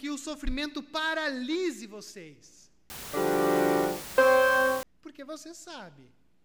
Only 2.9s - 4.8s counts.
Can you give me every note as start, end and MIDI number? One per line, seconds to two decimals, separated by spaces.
3.14 3.95 50
3.14 3.95 53
3.14 3.95 55
3.14 3.95 62
3.14 3.95 66
3.14 3.95 67
4.18 4.77 60
4.18 4.77 72
4.18 4.77 73